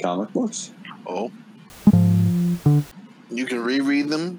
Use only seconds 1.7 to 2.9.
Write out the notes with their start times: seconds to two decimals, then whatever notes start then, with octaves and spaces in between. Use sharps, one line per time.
1.87 G#3
1.93 G#2 F3
2.66 D3